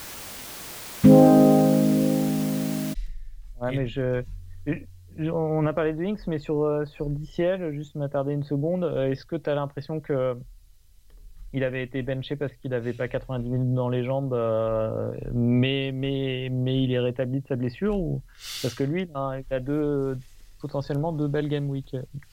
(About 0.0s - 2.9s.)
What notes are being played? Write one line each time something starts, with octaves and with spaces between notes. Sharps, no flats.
D#3 G#3 C4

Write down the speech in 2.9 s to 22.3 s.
Ouais, mais je, On a parlé de Ings, mais sur, euh, sur DCL, juste m'attarder une seconde, est-ce que tu as l'impression que il avait été benché parce qu'il n'avait pas 90 minutes dans les jambes, mais, mais, mais il est rétabli de sa blessure ou? Parce que lui, il a, deux, potentiellement deux belles game week,